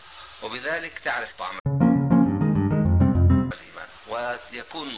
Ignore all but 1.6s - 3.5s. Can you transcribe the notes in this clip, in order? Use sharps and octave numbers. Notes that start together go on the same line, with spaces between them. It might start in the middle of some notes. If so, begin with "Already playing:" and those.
C#3
F3 A#3 C#4
C#3
F3 A#3 C#4
G2
D#3 G#3
G2
D#3 G#3
F2
C3 G3 C4
F2
C3 G3 C4